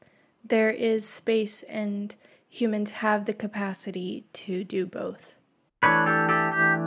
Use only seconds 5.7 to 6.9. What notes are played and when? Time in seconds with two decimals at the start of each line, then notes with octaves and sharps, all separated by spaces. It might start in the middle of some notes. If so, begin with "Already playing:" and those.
5.83 E3 A3 D4 B4 C#5
6.06 G4 A4
6.29 G4 A4
6.52 G4